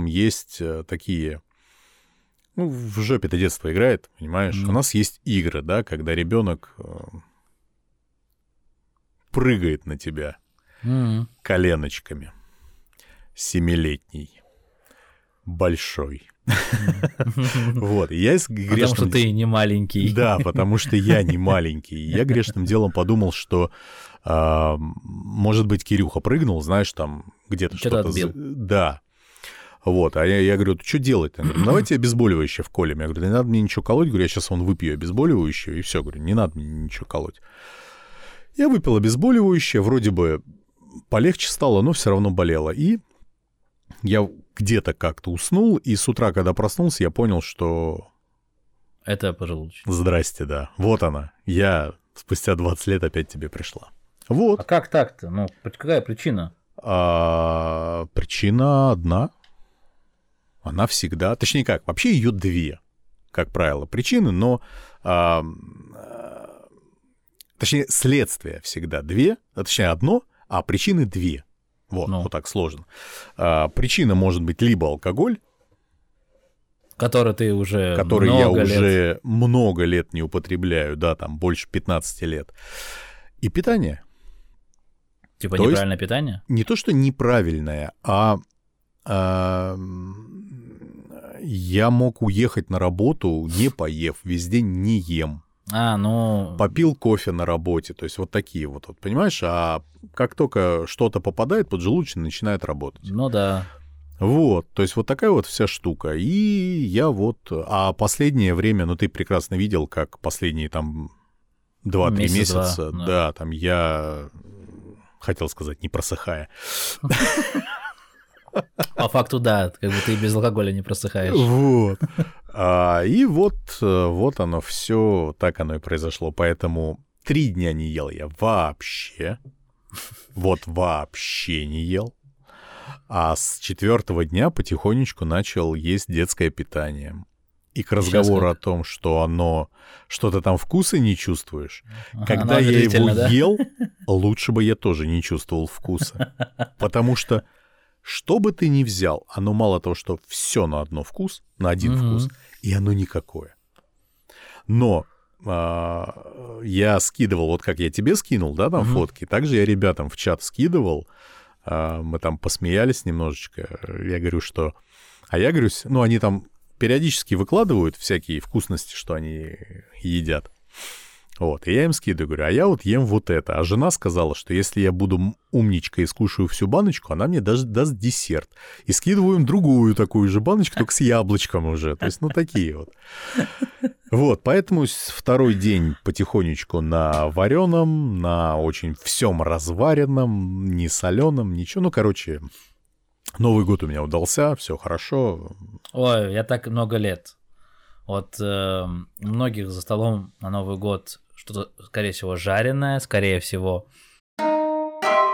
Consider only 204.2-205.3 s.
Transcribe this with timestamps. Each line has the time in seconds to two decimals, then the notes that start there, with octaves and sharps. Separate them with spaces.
204.39 D#4
205.02 G4 D#5 E5 C6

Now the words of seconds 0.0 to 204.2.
есть такие... Ну, в жопе-то детство играет, понимаешь? Mm. У нас есть игры, да, когда ребенок э, прыгает на тебя mm. коленочками. Семилетний большой. Вот, я с грешным... Потому что ты не маленький. Да, потому что я не маленький. Я грешным делом подумал, что, а, может быть, Кирюха прыгнул, знаешь, там где-то что-то... Да. Вот, а я, я говорю, что делать? Он говорит, давайте обезболивающее вколем. Я говорю, да не надо мне ничего колоть. Говорю, я сейчас он выпью обезболивающее, и все. Говорю, не надо мне ничего колоть. Я выпил обезболивающее, вроде бы полегче стало, но все равно болело. И я где-то как-то уснул, и с утра, когда проснулся, я понял, что... Это поджелудочная. Здрасте, да. Вот она. Я спустя 20 лет опять тебе пришла. Вот. А как так-то? Ну, какая причина? А, причина одна. Она всегда... Точнее как, вообще ее две, как правило, причины, но... А, точнее, следствие всегда две, а, точнее, одно, а причины две. Вот, ну. вот так сложно. А, причина может быть либо алкоголь, который ты уже который много я лет... уже много лет не употребляю, да, там больше 15 лет. И питание. Типа то неправильное питание? Не то, что неправильное, а, а я мог уехать на работу, не поев, весь день не ем. А, ну... Попил кофе на работе, то есть вот такие вот, вот понимаешь? А как только что-то попадает, поджелудочный начинает работать. Ну да. Вот, то есть вот такая вот вся штука. И я вот... А последнее время, ну ты прекрасно видел, как последние там 2-3 Месяц, месяца, да. да, там я хотел сказать, не просыхая. По факту, да, как бы ты без алкоголя не просыхаешь. Вот. А, и вот, э, вот оно все, так оно и произошло. Поэтому три дня не ел я вообще. Вот вообще не ел. А с четвертого дня потихонечку начал есть детское питание. И к разговору о том, что оно что-то там вкуса не чувствуешь, ага, когда я его да? ел, лучше бы я тоже не чувствовал вкуса. Потому что что бы ты ни взял, оно мало того, что все на одно вкус, на один угу. вкус, и оно никакое. Но а, я скидывал, вот как я тебе скинул, да, там угу. фотки, также я ребятам в чат скидывал, а, мы там посмеялись немножечко, я говорю, что... А я говорю, ну, они там периодически выкладывают всякие вкусности, что они едят. Вот, и я им скидываю, говорю, а я вот ем вот это. А жена сказала, что если я буду умничка и скушаю всю баночку, она мне даже даст десерт. И скидываю им другую такую же баночку, только с яблочком уже. То есть, ну, такие вот. Вот, поэтому второй день потихонечку на вареном, на очень всем разваренном, не соленом, ничего. Ну, короче, Новый год у меня удался, все хорошо. Ой, я так много лет. Вот э, многих за столом на Новый год что-то, скорее всего, жареное, скорее всего,